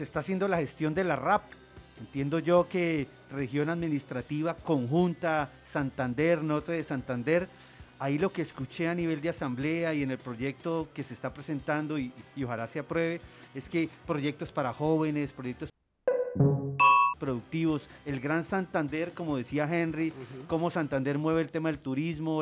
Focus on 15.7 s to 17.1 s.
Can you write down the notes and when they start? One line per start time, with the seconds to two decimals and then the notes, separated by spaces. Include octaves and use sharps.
16.08 B4
16.35 F#2 C#3
16.80 B5 C#6 E7